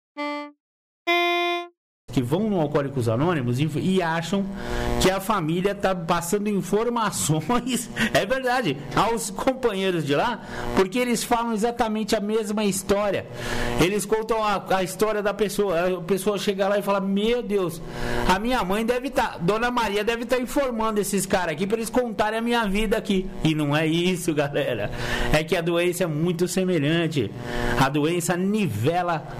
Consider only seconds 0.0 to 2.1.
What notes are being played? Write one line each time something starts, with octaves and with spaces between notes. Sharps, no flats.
D4
F4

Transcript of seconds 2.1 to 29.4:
que vão no Alcoólicos Anônimos e, e acham que a família está passando informações, é verdade, aos companheiros de lá, porque eles falam exatamente a mesma história. Eles contam a, a história da pessoa. A pessoa chega lá e fala: Meu Deus, a minha mãe deve estar, tá, Dona Maria deve estar tá informando esses caras aqui para eles contarem a minha vida aqui. E não é isso, galera. É que a doença é muito semelhante. A doença nivela